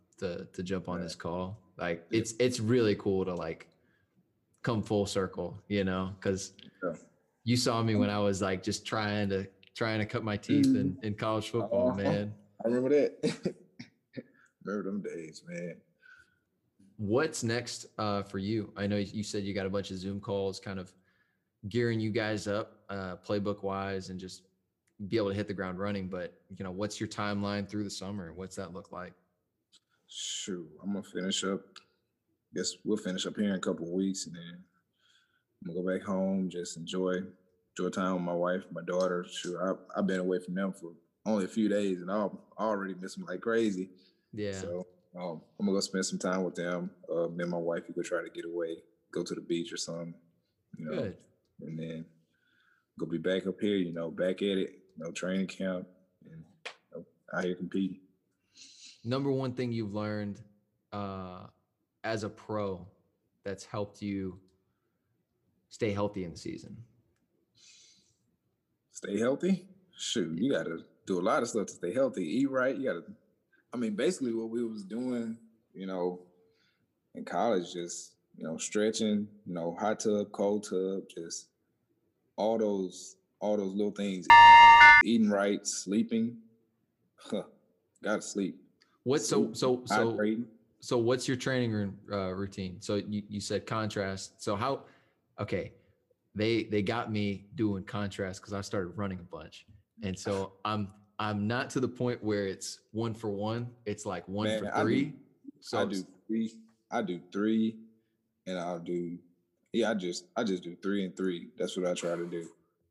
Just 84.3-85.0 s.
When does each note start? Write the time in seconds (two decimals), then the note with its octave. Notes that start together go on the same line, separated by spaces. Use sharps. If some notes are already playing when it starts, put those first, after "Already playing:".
Already playing: A#5 D6 A6 C7
84.80 F#6 A6 C7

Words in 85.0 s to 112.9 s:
Eating right, sleeping. Huh, gotta sleep. What so so so so what's your training room, uh, routine? So you, you said contrast. So how okay, they they got me doing contrast because I started running a bunch. And so I'm I'm not to the point where it's one for one. It's like one Man, for I three. do- so I do three. I do three, and I'll do. Yeah, I just I just do three and three. That's what I try to do.